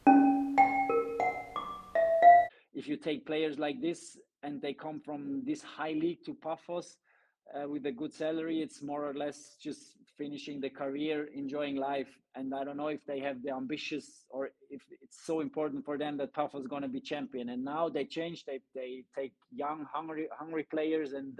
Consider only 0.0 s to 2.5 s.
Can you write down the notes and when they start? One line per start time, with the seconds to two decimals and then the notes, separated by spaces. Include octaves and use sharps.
0.07 C#4
0.58 G5
0.90 A#4
1.20 F#5
1.56 D6
1.95 E5
2.22 F5